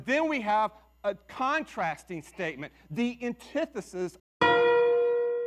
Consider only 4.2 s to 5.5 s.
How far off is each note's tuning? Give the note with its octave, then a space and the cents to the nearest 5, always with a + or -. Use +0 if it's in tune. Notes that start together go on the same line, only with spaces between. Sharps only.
F4 +0 A#4 +45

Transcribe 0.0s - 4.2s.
then we have a contrasting statement, the antithesis